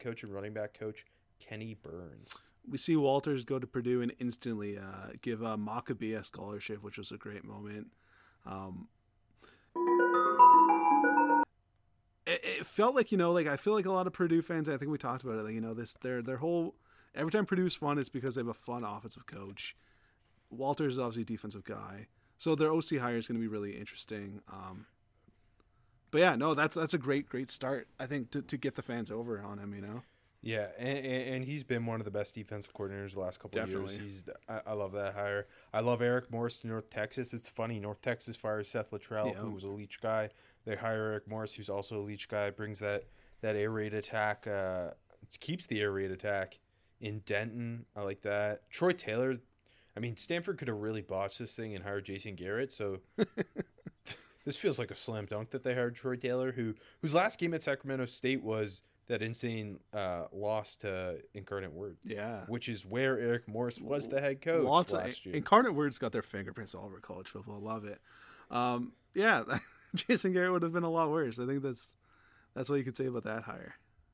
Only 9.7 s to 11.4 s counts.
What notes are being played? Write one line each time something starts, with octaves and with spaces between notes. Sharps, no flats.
F4
F4
C5
D#6
G4
B5
E4
G#5
D4
C5
A#5
C5